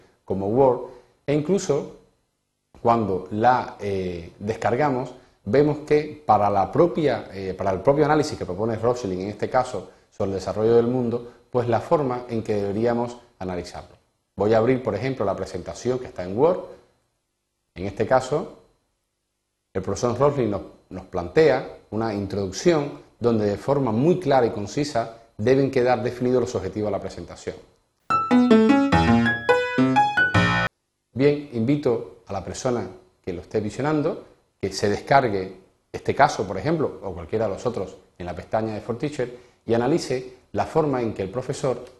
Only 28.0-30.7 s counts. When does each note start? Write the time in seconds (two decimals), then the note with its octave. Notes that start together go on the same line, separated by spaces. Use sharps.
28.10 E6
28.31 B3
28.51 A3
28.69 C#4
28.92 E2
29.07 A#2
29.26 G#6
29.49 B4
29.78 C3
29.96 G#5
30.17 F#6
30.34 A#1